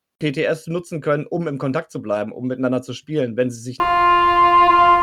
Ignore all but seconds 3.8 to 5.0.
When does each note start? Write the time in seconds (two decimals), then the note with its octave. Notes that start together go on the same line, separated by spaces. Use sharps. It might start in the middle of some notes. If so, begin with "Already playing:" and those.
Already playing: F4
4.69 F4